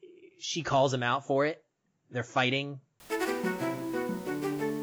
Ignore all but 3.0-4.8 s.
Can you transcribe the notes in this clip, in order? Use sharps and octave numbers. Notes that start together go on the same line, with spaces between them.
E4 A4
F#4
B3 G4
F#3 F#4
C3 E4
E4
B3 F#4
F#3
D3 F#4
D3 G4
A3 A4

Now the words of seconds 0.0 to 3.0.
she calls him out for it. They're fighting,